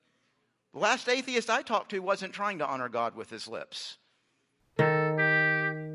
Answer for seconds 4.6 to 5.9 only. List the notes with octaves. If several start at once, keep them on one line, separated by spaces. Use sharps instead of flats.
D#3 A4
G4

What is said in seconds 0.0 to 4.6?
The last atheist I talked to wasn't trying to honor God with his lips.